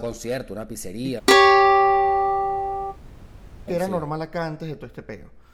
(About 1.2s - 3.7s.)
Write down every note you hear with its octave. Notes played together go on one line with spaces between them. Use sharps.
G4 C#5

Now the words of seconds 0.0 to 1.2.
un concierto, una y pizzería.